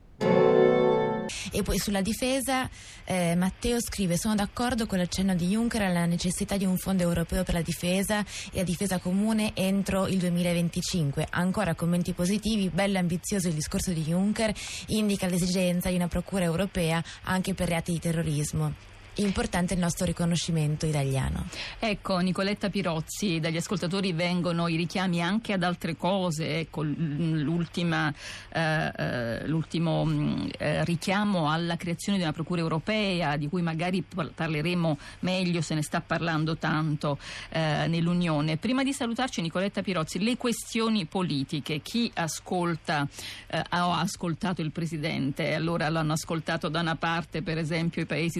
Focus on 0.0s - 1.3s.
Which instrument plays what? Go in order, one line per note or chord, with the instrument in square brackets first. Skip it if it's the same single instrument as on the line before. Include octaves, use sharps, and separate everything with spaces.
[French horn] B2 [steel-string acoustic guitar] D#3 F#3 A3 [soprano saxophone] A4 [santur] C5 C#5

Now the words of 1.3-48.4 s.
E poi sulla difesa eh, Matteo scrive sono d'accordo con l'accenno di Juncker alla necessità di un fondo europeo per la difesa e la difesa comune entro il 2025. Ancora commenti positivi, bello ambizioso il discorso di Juncker, indica l'esigenza di una procura europea anche per reati di terrorismo importante il nostro riconoscimento italiano. Ecco, Nicoletta Pirozzi, dagli ascoltatori vengono i richiami anche ad altre cose, ecco, eh, eh, l'ultimo mm, eh, richiamo alla creazione di una procura europea, di cui magari parleremo meglio, se ne sta parlando tanto eh, nell'Unione. Prima di salutarci, Nicoletta Pirozzi, le questioni politiche, chi ascolta, eh, ha ascoltato il Presidente, allora l'hanno ascoltato da una parte, per esempio, i paesi